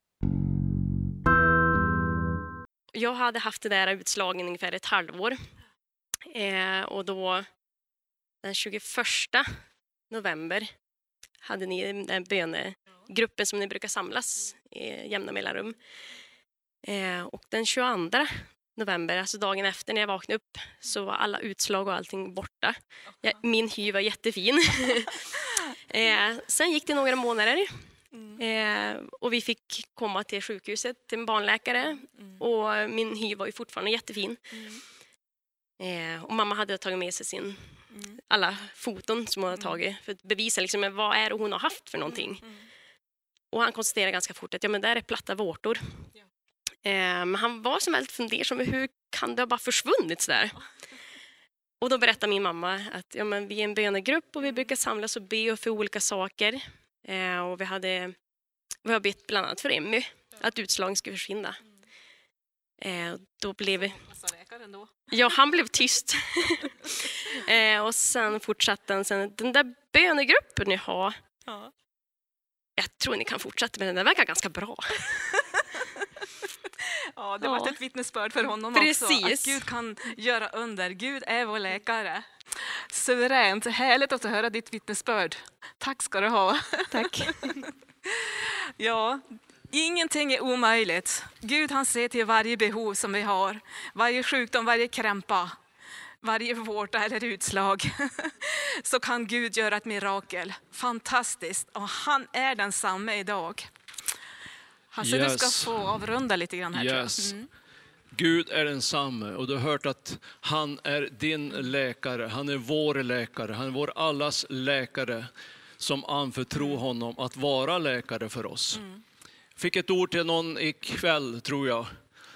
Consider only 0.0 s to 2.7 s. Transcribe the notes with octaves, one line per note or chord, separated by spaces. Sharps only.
F#1
E2 E3 C6 E6 G6
E2 G2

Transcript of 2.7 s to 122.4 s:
jag hade haft det där utslagen ungefär ett halvår. Eh, och då den 21 november hade ni den bönegruppen som ni brukar samlas i jämna mellanrum. Eh, och den 22 november, alltså dagen efter när jag vaknade upp, så var alla utslag och allting borta. Jag, min hy var jättefin. eh, sen gick det några månader eh, och vi fick komma till sjukhuset till en barnläkare och min hy var ju fortfarande jättefin. Eh, och mamma hade tagit med sig sin, alla foton som hon hade tagit för att bevisa liksom, vad är hon har haft för någonting. Och han konstaterade ganska fort att ja, men där är platta vårtor. Eh, men han var som väldigt fundersam, hur kan det ha bara försvunnit sådär? Och då berättade min mamma att ja, men vi är en bönegrupp och vi brukar samlas och be för olika saker. Eh, och vi, hade, vi har bett bland annat för Emmy, att utslagen skulle försvinna. Eh, då blev, ja, han blev tyst. eh, och sen fortsatte han sen, den där bönegruppen ni har, Ja. jag tror ni kan fortsätta med den, den verkar ganska bra. Ja, det Ja. var ett vittnesbörd för honom också. Precis. Att Gud kan göra under. Gud är vår läkare. Suveränt. Härligt att höra ditt vittnesbörd. Tack ska du ha. Tack. Ja, ingenting är omöjligt. Gud han ser till varje behov som vi har. Varje sjukdom, varje krämpa, varje vårta eller utslag. Så kan Gud göra ett mirakel. Fantastiskt. Och han är densamme idag. Hasse, du Yes. ska få avrunda lite grann här. tror jag. Yes. Mm. Gud är densamme och du har hört att han är din läkare, han är vår läkare, han är vår allas läkare som anförtror honom att vara läkare för oss. Fick ett ord till någon ikväll tror jag,